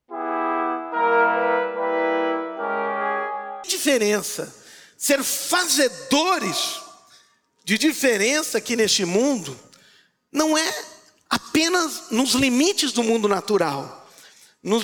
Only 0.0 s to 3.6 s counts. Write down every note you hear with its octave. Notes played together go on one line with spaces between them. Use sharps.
B3 E4 G4 G#4
G3 A#3 E4 A#4
B4
G3 A#3 E4 B4
G#3 C#4 G4 A#4
G#4